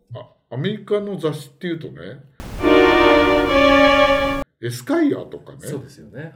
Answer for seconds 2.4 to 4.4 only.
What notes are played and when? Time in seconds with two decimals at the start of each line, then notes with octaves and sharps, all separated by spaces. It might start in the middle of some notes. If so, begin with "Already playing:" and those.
2.62 D4 D#4 F4 F#4 A#4 D5
3.50 C#4 C#5 D5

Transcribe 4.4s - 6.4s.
エスカイアとかね。そうですよね。